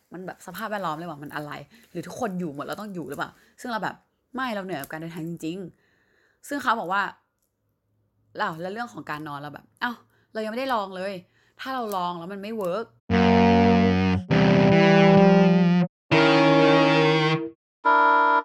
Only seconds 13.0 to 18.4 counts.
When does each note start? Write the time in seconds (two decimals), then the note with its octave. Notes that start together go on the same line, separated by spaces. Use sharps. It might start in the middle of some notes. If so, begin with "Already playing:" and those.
13.11 F#2 A#3
14.31 E2 C3 G3
14.71 E3
15.17 F3
16.12 D#3 C#4 E4 A#4
17.85 D4 E4 A#4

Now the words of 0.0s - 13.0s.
มันแบบสภาพแวดล้อมเลยว่ามันอะไรหรือทุกคนอยู่หมดเราต้องอยู่หรือเปล่าซึ่งเราแบบไม่เราเหนื่อยกับการเดินทางจริงๆ ซึ่งเขาบอกว่าเราแล้วเรื่องของการนอนเราแบบ เอ้าเรายังไม่ได้ลองเลยถ้าเราลองแล้วมันไม่เวิร์ก